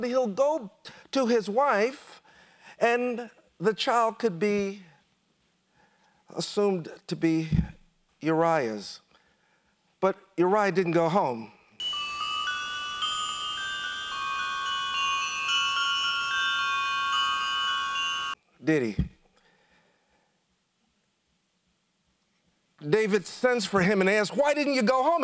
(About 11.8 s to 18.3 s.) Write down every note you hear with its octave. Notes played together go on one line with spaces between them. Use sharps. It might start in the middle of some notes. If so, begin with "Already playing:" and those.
Already playing: F#7
D6
D#6
F#6
F#6
D#6 G7
D#6
G6
F#6
C#6
F#6
F#6 F#7
C#6 F7
C#6 E7
F6 F#7
F6
F6
G6
C#6
G6
D#6 F#7
D#6
F#6
F#6 F7